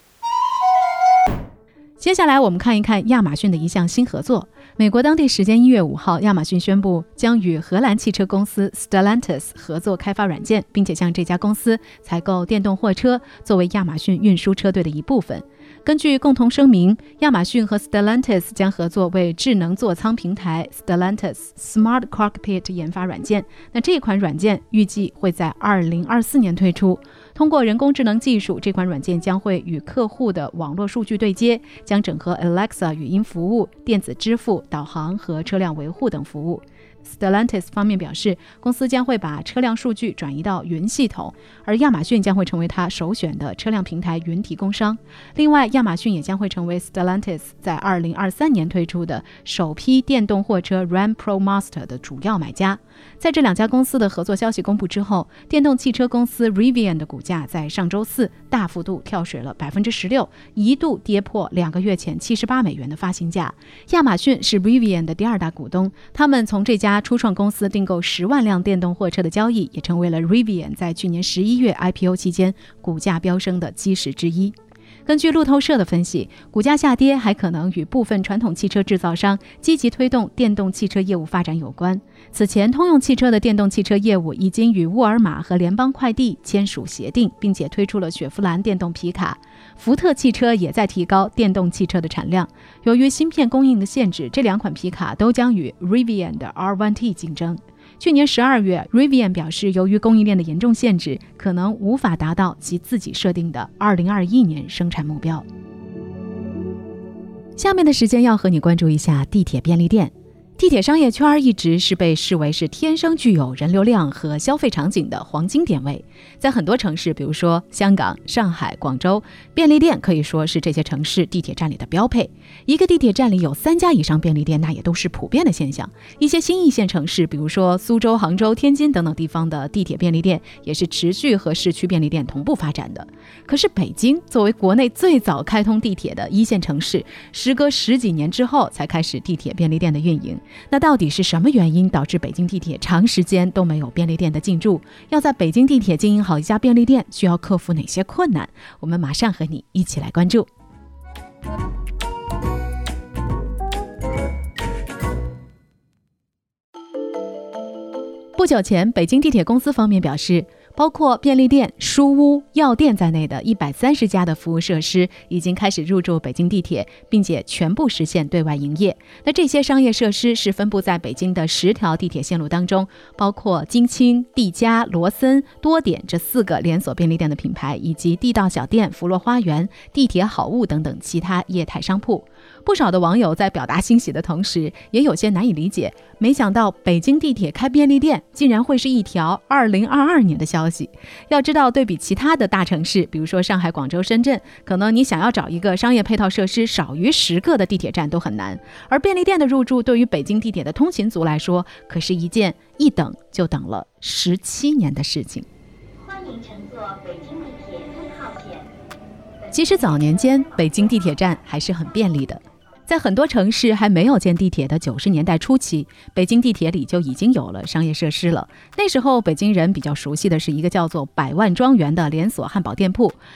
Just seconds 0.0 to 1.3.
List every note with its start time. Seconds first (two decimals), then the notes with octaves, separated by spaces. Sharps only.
0.22 A#5
0.31 B5
0.41 C6
0.50 B5
0.60 F#5
0.74 E5
0.80 F5
0.99 F#5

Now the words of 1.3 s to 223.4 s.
接下来我们看一看亚马逊的一项新合作。美国当地时间一月五号，亚马逊宣布将与荷兰汽车公司 Stellantis 合作开发软件，并且向这家公司采购电动货车，作为亚马逊运输车队的一部分。根据共同声明，亚马逊和 Stellantis 将合作为智能座舱平台 Stellantis Smart Cockpit 研发软件。那这款软件预计会在2024年推出。通过人工智能技术，这款软件将会与客户的网络数据对接，将整合 Alexa 语音服务、电子支付、导航和车辆维护等服务。Stellantis 方面表示，公司将会把车辆数据转移到云系统，而亚马逊将会成为它首选的车辆平台云提供商。另外，亚马逊也将会成为 Stellantis 在2023年推出的首批电动货车 Ram Pro Master 的主要买家。在这两家公司的合作消息公布之后，电动汽车公司 Rivian 的股价在上周四大幅度跳水了百分之十六，一度跌破两个月前七十八美元的发行价。亚马逊是 Rivian 的第二大股东，他们从这家初创公司订购十万辆电动货车的交易，也成为了 Rivian 在去年十一月 IPO 期间股价飙升的基石之一。根据路透社的分析，股价下跌还可能与部分传统汽车制造商积极推动电动汽车业务发展有关。此前，通用汽车的电动汽车业务已经与沃尔玛和联邦快递签署协定，并且推出了雪佛兰电动皮卡。福特汽车也在提高电动汽车的产量。由于芯片供应的限制，这两款皮卡都将与 Rivian 的 R1T 竞争。去年十二月，Rivian 表示，由于供应链的严重限制，可能无法达到其自己设定的二零二一年生产目标。下面的时间要和你关注一下地铁便利店。地铁商业圈一直是被视为是天生具有人流量和消费场景的黄金点位，在很多城市，比如说香港、上海、广州，便利店可以说是这些城市地铁站里的标配。一个地铁站里有三家以上便利店，那也都是普遍的现象。一些新一线城市，比如说苏州、杭州、天津等等地方的地铁便利店，也是持续和市区便利店同步发展的。可是北京作为国内最早开通地铁的一线城市，时隔十几年之后才开始地铁便利店的运营。那到底是什么原因导致北京地铁长时间都没有便利店的进驻？要在北京地铁经营好一家便利店，需要克服哪些困难？我们马上和你一起来关注。不久前，北京地铁公司方面表示。包括便利店、书屋、药店在内的一百三十家的服务设施已经开始入驻北京地铁，并且全部实现对外营业。那这些商业设施是分布在北京的十条地铁线路当中，包括京青、地家、罗森、多点这四个连锁便利店的品牌，以及地道小店、福乐花园、地铁好物等等其他业态商铺。不少的网友在表达欣喜的同时，也有些难以理解。没想到北京地铁开便利店，竟然会是一条2022年的消消息。要知道，对比其他的大城市，比如说上海、广州、深圳，可能你想要找一个商业配套设施少于十个的地铁站都很难。而便利店的入驻，对于北京地铁的通勤族来说，可是一件一等就等了十七年的事情。欢迎乘坐北京地铁一号线。其实早年间，北京地铁站还是很便利的。在很多城市还没有建地铁的九十年代初期，北京地铁里就已经有了商业设施了。那时候，北京人比较熟悉的是一个叫做“百万庄园”的连锁汉堡店铺。